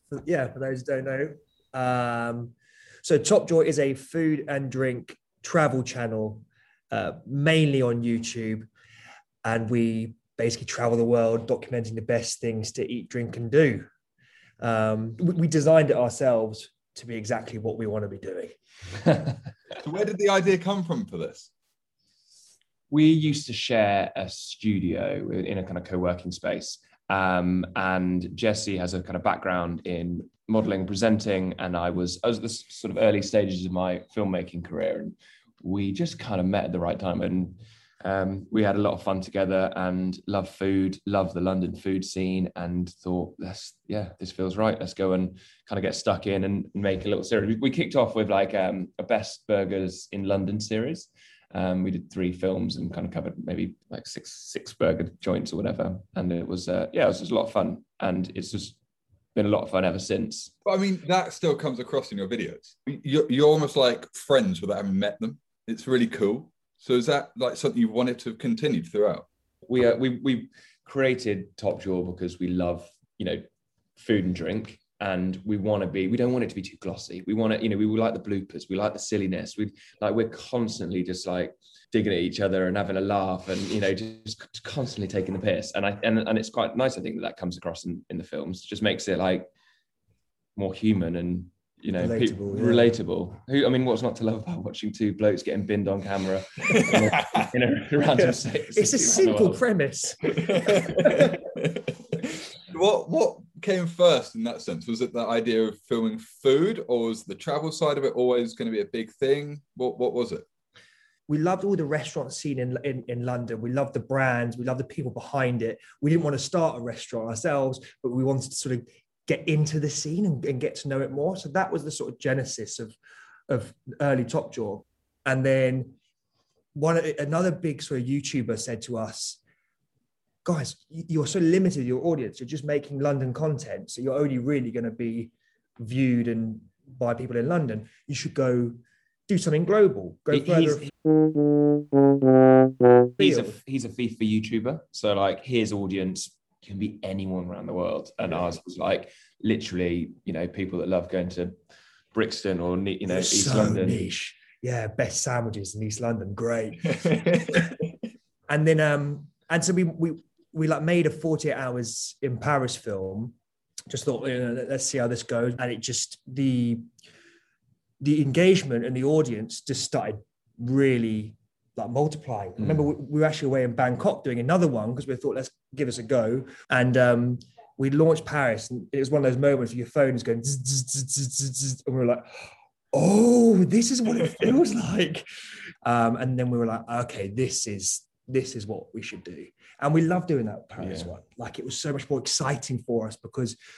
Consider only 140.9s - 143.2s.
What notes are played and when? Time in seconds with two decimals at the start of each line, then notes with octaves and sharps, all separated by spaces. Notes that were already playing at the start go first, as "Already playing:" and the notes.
141.05 D#3
141.35 D3
141.93 C#3
142.22 C3
142.81 B2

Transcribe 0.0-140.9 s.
yeah. For those who don't know, um, so Top Jaw is a food and drink travel channel, uh, mainly on YouTube, and we basically travel the world documenting the best things to eat, drink, and do. Um, we, we designed it ourselves to be exactly what we want to be doing. So, where did the idea come from for this? we used to share a studio in a kind of co-working space um, and jesse has a kind of background in modeling and presenting and i was i was at the sort of early stages of my filmmaking career and we just kind of met at the right time and um, we had a lot of fun together and love food love the london food scene and thought let's yeah this feels right let's go and kind of get stuck in and make a little series we, we kicked off with like um, a best burgers in london series um, we did three films and kind of covered maybe like six six burger joints or whatever, and it was uh, yeah, it was just a lot of fun, and it's just been a lot of fun ever since. But I mean, that still comes across in your videos. You're, you're almost like friends without having met them. It's really cool. So, is that like something you wanted to have continued throughout? We uh, we we created Top Jaw because we love you know food and drink, and we want to be we don't want it to be too glossy. We want to you know we, like the bloopers, we like the silliness. We like we're constantly just like digging at each other and having a laugh and you know just constantly taking the piss and i and, and it's quite nice i think that that comes across in, in the films just makes it like more human and you know pe- Relatable, yeah. relatable who i mean what's not to love about watching two blokes getting binned on camera in a, in a random city It's a simple premise. what what came first in that sense? Was it the idea of filming food, or was the travel side of it always going to be a big thing? What what was it? we loved all the restaurant scene in, in, in London. We loved the brands. We loved the people behind it. We didn't want to start a restaurant ourselves, but we wanted to sort of get into the scene and, and get to know it more. So that was the sort of genesis of, of early Top Jaw. And then one another big sort of YouTuber said to us, guys, you're so limited your audience. You're just making London content. So you're only really going to be viewed and by people in London. You should go do something global, go He- further he's, afield.